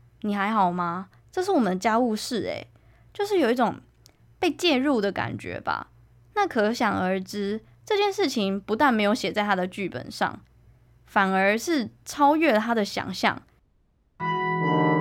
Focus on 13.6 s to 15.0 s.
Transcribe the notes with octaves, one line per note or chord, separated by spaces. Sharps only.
E3 G#3 F#4 B5
D#2 D3 D#3 B5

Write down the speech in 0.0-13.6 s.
你还好吗？这是我们家务事，诶，就是有一种。”被介入的感觉吧，那可想而知，这件事情不但没有写在他的剧本上，反而是超越了他的想象，